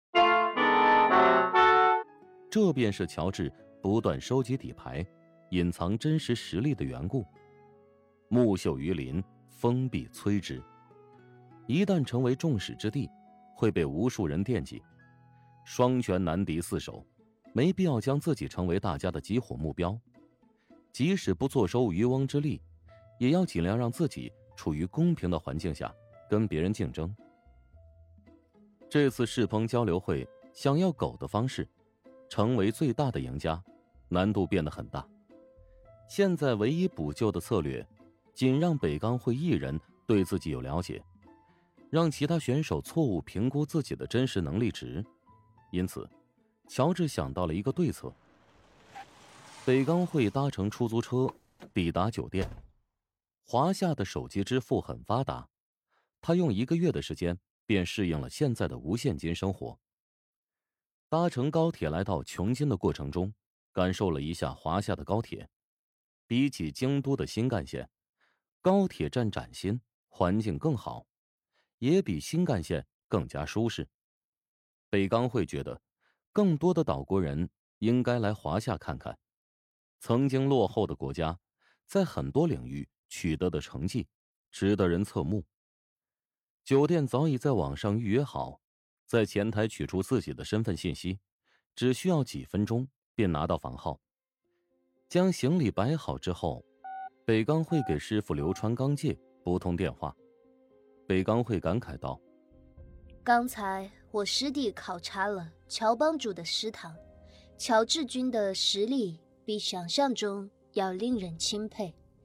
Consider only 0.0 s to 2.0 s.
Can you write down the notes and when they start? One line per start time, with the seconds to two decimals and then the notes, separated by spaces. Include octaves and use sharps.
0.14 A3 F4
0.56 D#3 G#3 B3 D4 D#4 A4
1.09 C3 F#3 A3
1.54 F#4 A4